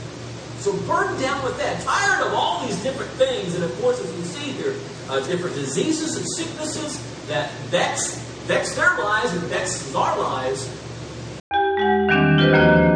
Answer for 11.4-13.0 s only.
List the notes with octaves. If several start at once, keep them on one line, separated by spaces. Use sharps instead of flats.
E2 G4
G#3 G4 F#5
D#3 E3 G3 C4 D4
F4 G4 B4 C5 D#5
D#2 F3 A#3 D4 F#4 D#5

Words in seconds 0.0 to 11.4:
So burdened down with that, tired of all these different things, and of course, as we see here, uh, different diseases and sicknesses that vex, vex their lives and vex our lives.